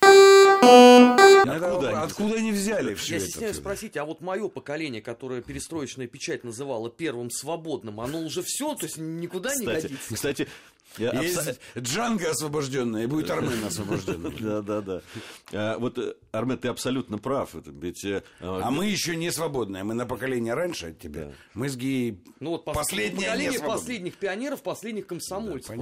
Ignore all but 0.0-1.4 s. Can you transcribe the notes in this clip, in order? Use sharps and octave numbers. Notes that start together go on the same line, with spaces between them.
G4
B3
G4